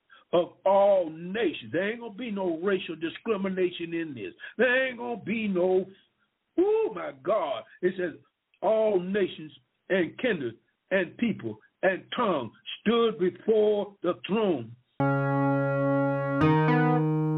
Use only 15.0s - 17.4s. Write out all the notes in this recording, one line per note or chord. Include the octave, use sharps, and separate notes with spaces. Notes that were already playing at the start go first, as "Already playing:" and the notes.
Already playing: C#3 C#4
D#3 D#4
B3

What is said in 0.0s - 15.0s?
of all nations. There ain't going to be no racial discrimination in this. There ain't going to be no, oh my God. It says all nations and kindred and people and tongue stood before the throne